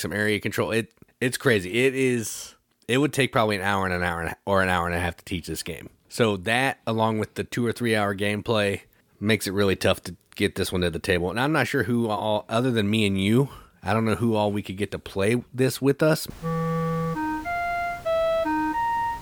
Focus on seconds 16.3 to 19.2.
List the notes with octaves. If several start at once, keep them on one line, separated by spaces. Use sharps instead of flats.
E3
D#4
F5
E5
D#4
A#5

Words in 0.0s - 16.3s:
some area control. It it's crazy. It is. It would take probably an hour and an hour and a- or an hour and a half to teach this game. So that, along with the two or three hour gameplay, makes it really tough to get this one to the table. And I'm not sure who all, other than me and you, I don't know who all we could get to play this with us.